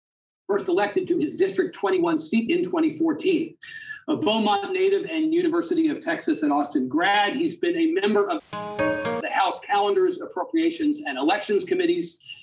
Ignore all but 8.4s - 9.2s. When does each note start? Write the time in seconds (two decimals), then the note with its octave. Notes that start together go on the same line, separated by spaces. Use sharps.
8.53 G#3
8.79 D#4 C#5
9.05 A#3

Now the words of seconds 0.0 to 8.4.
first elected to his District 21 seat in 2014. A Beaumont native and University of Texas at Austin grad, he's been a member of